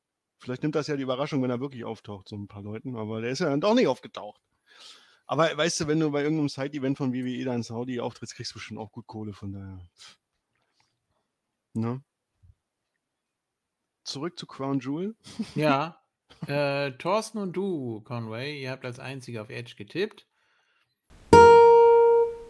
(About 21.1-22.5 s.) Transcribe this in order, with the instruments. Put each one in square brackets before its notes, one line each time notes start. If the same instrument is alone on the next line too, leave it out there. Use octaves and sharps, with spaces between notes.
[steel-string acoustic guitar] A#4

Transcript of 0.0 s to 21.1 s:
vielleicht nimmt das ja die Überraschung, wenn er wirklich auftaucht, so ein paar Leuten, aber der ist ja dann doch nicht aufgetaucht. Aber weißt du, wenn du bei irgendeinem Side-Event von WWE da in Saudi auftrittst, kriegst du bestimmt auch gut Kohle, von daher. Ne? Zurück zu Crown Jewel. Ja. Äh, Thorsten und du, Conway, ihr habt als einziger auf Edge getippt.